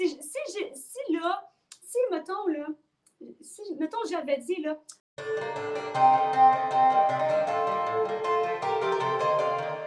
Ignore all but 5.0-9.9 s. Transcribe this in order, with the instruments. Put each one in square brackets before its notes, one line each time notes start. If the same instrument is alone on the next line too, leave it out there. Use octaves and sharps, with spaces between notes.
[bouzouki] A2 D4
G3 A#3
A2 D4
G3 A#3 D4
C3 C4 D#4
D#3 A3
C3 C4
D#3 A3
C3 C4 D#4
D#3 G3 A#3
C3 D4
D#4
D#3 G3 A#3 D4
A2 F4 A4
G3 A#3
A2
G3 A#3
A2 F4 A4
F3 A3
A2 G4 A#4
F3 A3 G4 A#4
A#4
C3 A4 C5
D#3 A#3 C5 D#5
C3 D5 F5
D#3 A#3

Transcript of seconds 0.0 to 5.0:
Si, si, si, là, si, mettons, là, si, mettons, j'avais dit, là,